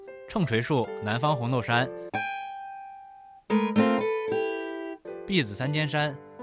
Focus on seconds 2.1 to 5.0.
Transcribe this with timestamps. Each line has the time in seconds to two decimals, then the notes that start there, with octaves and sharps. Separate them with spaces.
2.14 G5 G#5
3.50 G#3 A3 A#4 B4
3.76 A3 A#3 C4 F4 A#4
3.98 A4 B4
4.28 E4 G4